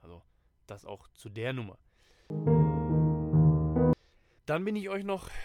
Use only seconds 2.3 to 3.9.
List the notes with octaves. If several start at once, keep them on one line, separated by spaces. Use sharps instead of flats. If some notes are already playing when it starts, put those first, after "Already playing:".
Already playing: D#3 G#3
D#2 A#3
D#3
D#2
D#3 B3